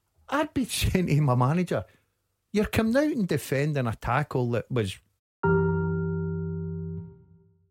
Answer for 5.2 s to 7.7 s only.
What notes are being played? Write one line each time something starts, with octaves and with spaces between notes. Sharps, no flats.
C2 F#2 E3 G4 A#5 F6